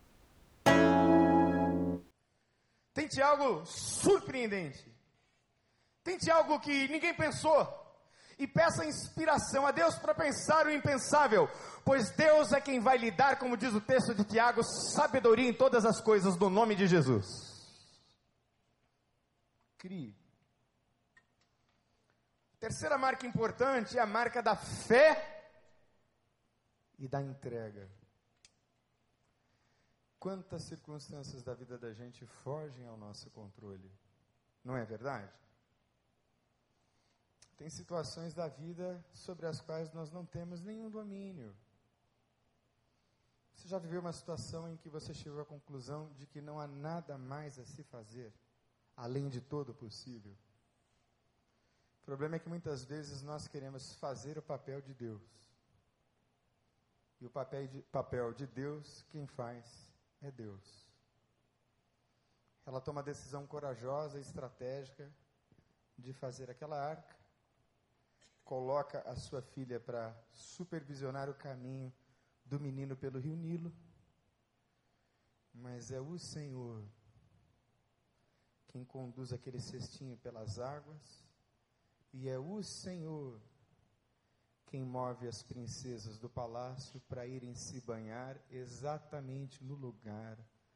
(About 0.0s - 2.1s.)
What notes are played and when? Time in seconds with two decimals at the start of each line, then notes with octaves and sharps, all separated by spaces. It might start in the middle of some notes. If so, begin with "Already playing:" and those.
0.66 F2 C#4 E4 G#5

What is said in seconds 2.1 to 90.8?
Tente algo surpreendente. Tente algo que ninguém pensou. E peça inspiração a Deus para pensar o impensável, pois Deus é quem vai lhe dar, como diz o texto de Tiago, sabedoria em todas as coisas, no nome de Jesus. Crie. Terceira marca importante é a marca da fé e da entrega. Quantas circunstâncias da vida da gente fogem ao nosso controle? Não é verdade? Tem situações da vida sobre as quais nós não temos nenhum domínio. Você já viveu uma situação em que você chegou à conclusão de que não há nada mais a se fazer, além de todo possível? O problema é que muitas vezes nós queremos fazer o papel de Deus. E o papel de, papel de Deus, quem faz é Deus. Ela toma a decisão corajosa e estratégica de fazer aquela arca, coloca a sua filha para supervisionar o caminho do menino pelo rio Nilo, mas é o Senhor quem conduz aquele cestinho pelas águas, e é o Senhor quem move as princesas do palácio para irem se banhar exatamente no lugar